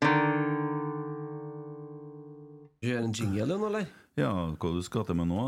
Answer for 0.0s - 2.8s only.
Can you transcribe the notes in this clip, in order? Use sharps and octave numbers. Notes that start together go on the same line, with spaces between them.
D3 D#3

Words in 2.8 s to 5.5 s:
ikke gjøre en jingle nå, eller? Ja, hva du skal til med nå?